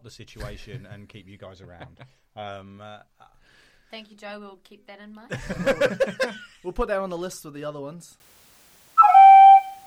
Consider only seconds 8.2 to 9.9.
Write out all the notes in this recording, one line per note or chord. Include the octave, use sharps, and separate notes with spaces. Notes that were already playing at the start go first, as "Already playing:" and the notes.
E6
G#5
F#5
G5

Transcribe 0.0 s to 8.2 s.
the situation and keep you guys around. Um, uh, Thank you, Joe. We'll keep that in mind. We'll put that on the list with the other ones.